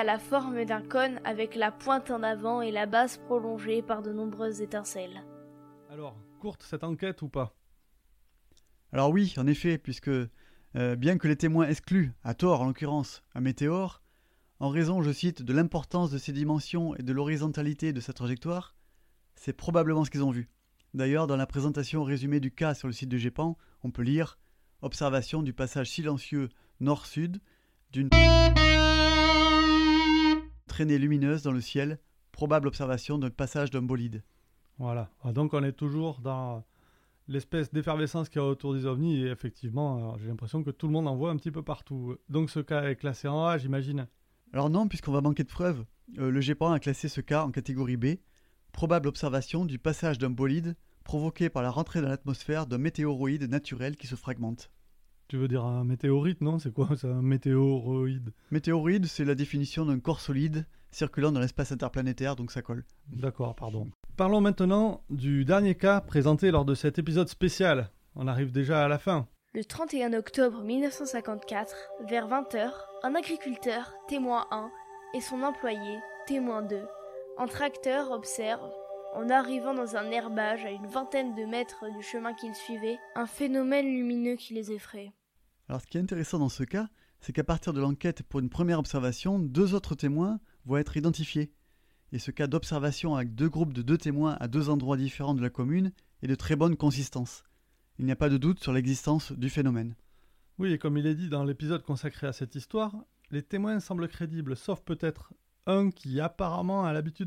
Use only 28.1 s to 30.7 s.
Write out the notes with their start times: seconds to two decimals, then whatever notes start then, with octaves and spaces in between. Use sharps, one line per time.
28.12 A#1 E4
28.56 D#4